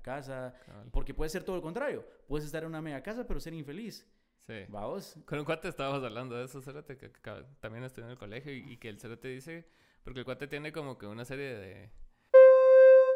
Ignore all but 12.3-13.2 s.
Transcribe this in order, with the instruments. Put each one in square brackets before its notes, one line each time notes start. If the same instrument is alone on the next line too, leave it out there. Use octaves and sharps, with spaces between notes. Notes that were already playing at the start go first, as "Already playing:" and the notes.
[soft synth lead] C5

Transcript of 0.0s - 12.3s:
casa, porque puede ser todo lo contrario. Puedes estar en una mega casa, pero ser infeliz. Sí. ¿Vamos? ¿Con un cuate estábamos hablando de eso, Cérate, que, también estoy en el colegio y, y que el Cérate dice, porque el cuate tiene como que una serie de